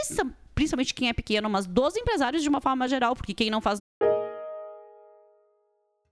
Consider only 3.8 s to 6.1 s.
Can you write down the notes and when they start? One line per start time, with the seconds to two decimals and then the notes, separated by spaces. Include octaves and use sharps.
4.01 G#4 A#4 D#5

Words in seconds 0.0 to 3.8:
se principalmente quem é pequeno, mas dos empresários de uma forma geral, porque quem não faz